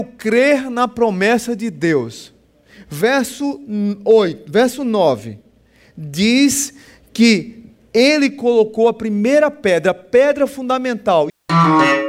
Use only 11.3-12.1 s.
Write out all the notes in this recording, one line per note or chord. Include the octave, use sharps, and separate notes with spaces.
E3
D#3
C#3